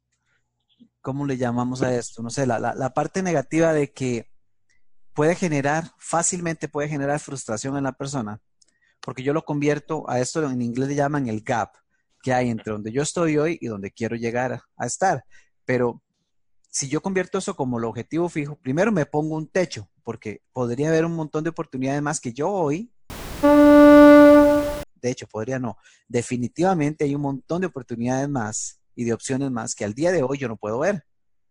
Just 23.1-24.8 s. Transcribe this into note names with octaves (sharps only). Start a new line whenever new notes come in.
D4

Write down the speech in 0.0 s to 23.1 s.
¿cómo le llamamos a esto? No sé, la, la, la parte negativa de que puede generar, fácilmente puede generar frustración en la persona, porque yo lo convierto a esto en inglés le llaman el gap que hay entre donde yo estoy hoy y donde quiero llegar a, a estar. Pero si yo convierto eso como el objetivo fijo, primero me pongo un techo, porque podría haber un montón de oportunidades más que yo hoy